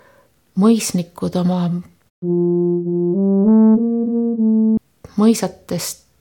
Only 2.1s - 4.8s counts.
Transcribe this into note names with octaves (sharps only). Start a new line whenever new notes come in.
F3
F3
G3
A3
A#3
A#3
A3